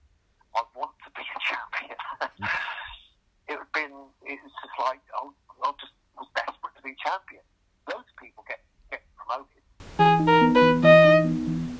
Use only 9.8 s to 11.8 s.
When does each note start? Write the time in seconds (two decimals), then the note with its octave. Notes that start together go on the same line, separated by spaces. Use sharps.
9.99 E3 G#4
10.20 D#4
10.28 A#4
10.41 B3
10.55 B4
10.62 E3
10.83 E3 D#5
11.05 D#4
11.25 B3
11.47 E3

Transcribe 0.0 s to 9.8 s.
I want to be a champion. it had been, it's just like, I, I just was desperate to be champion. Loads of people get, get promoted.